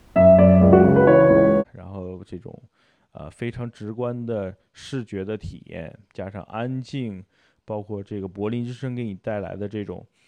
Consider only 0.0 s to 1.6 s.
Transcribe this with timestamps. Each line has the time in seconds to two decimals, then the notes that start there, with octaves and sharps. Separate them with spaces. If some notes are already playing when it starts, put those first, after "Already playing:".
0.16 F#2 E5
0.38 F#2 D5
0.61 C#2
0.73 F#4
0.84 C#3
0.96 B4
1.07 E3 C#5
1.30 C#2